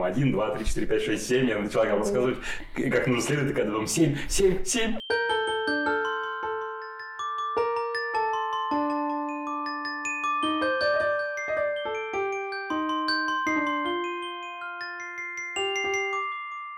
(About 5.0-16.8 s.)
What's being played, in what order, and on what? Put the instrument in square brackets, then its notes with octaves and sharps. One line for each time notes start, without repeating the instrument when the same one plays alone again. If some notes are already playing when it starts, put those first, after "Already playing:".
Already playing: [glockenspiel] G7
[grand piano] A#4 [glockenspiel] G6
[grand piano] A4 [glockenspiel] G7
[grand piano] A4 [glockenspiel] G7
[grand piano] D4 [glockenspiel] G6
[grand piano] A4 [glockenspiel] F6
[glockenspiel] C6
C6
[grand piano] A4 [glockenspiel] C6
[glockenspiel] C6
A6
A6
D6
D6
[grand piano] A#4 [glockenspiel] A#5
[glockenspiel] A#5
A6
[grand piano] A4 [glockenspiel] A5
[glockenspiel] C6
C6
[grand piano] D4 [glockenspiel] A5
[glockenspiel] A5
A5
D#7
D6
A6
A6
D#7
D6
[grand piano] D#4 [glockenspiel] G7
[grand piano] C5 [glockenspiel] G6
[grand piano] D5 [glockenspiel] G6
[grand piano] D#5
[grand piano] D5 [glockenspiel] G6
[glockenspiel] G6
C7
[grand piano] D#5
[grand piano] D5 [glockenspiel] G6
[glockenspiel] G7
[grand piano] A4
[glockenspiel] D7
[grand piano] G4 [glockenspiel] D7
[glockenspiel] D7
G6
[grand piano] D#4 [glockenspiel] C6
[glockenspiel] C6
G6
C6
[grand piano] D#4 [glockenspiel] C7
[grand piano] D4
[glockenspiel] C6
[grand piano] F4 [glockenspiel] G7
[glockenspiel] D#7
G7
D#7
F6
A6
C7
C7
C7
[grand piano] G4 [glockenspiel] F7
[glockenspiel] C7
[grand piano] G4
[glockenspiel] C7
D6
D6
D6